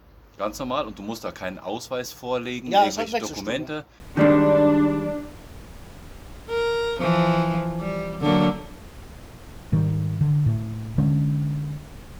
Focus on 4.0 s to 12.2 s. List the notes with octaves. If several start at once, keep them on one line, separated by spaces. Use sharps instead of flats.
D#3 G3 G#3 D4
A#4
E3 F3
G3
D3 F#3 A#3
G#2 D#3 G3
D3
A2
D3 G#3 C#4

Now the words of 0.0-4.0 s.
Ganz normal. Und du musst da keinen Ausweis vorlegen, Ja, irgendwelche. Dokumente,